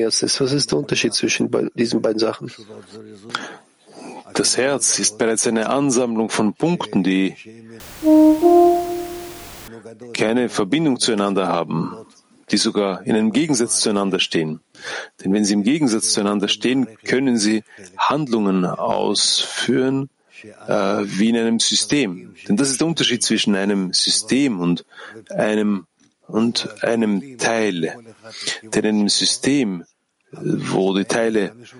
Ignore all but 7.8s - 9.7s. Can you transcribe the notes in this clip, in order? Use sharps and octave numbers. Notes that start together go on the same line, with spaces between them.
D#4
F4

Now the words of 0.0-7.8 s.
Herzen ist? Was ist der Unterschied zwischen diesen beiden Sachen? Das Herz ist bereits eine Ansammlung von Punkten, die